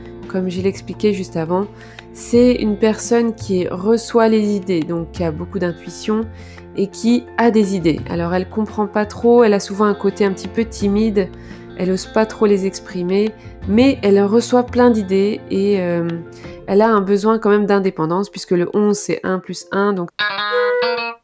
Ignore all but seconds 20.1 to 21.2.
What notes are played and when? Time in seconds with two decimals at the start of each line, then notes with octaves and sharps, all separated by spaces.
20.20 G#3
20.30 G3
20.38 G#3
20.51 B4
20.83 A#3
20.98 A#3